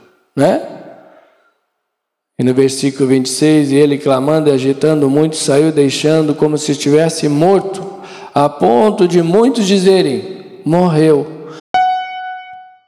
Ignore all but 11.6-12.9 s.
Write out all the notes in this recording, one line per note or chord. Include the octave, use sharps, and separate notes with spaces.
F#5